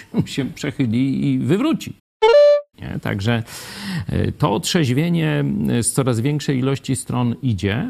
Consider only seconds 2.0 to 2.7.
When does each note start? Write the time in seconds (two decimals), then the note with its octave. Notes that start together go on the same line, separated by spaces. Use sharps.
2.22 A4
2.28 A#4
2.33 D5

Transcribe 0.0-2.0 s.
się przechyli i wywróci.